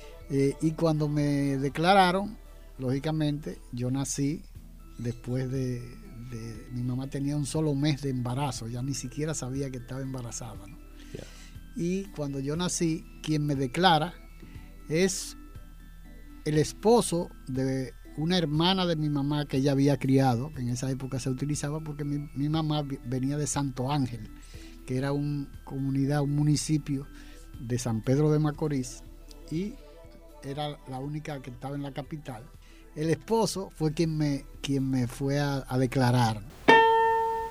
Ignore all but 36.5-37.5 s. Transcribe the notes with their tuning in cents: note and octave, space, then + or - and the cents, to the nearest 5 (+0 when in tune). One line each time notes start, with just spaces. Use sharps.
A4 +45